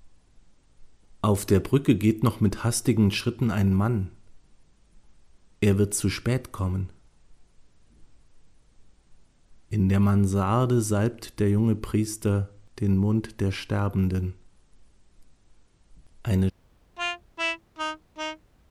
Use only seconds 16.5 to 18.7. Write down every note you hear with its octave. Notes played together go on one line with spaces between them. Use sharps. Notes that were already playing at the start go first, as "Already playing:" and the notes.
F4
E4
D#4
D#4